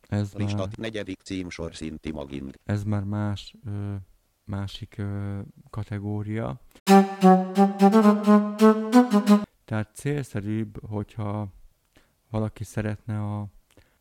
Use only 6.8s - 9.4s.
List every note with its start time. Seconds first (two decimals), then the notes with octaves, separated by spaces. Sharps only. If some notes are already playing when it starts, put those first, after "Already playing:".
6.88 G3
7.22 F#3
7.56 G3
7.80 G3
7.92 A3
8.02 G#3
8.25 G#3
8.60 A3
8.93 B3
9.11 G#3
9.27 G#3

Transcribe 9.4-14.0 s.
Tehát célszerűbb, hogyha valaki szeretne a...